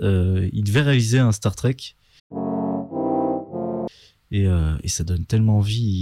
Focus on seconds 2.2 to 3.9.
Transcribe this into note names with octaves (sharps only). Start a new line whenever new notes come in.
F#2 C#3 F#3 A3
G2 D#3 G3 C4 E4
F#2 C#3 F3 A3